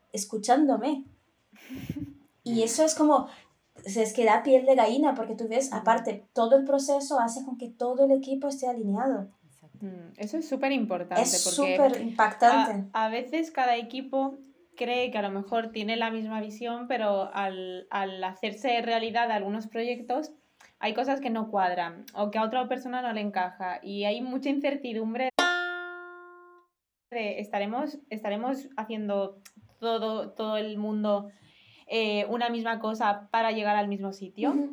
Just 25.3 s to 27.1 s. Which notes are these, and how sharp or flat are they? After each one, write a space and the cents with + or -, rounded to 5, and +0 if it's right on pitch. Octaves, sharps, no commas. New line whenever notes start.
F4 +20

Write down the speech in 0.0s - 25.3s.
escuchándome. Y eso es como, es que da piel de gallina porque tú ves, aparte, todo el proceso hace con que todo el equipo esté alineado. Mm, eso es súper importante. Es súper impactante. A, veces cada equipo cree que a lo mejor tiene la misma visión, pero al, al hacerse realidad algunos proyectos, hay cosas que no cuadran o que a otra persona no le encaja y hay mucha incertidumbre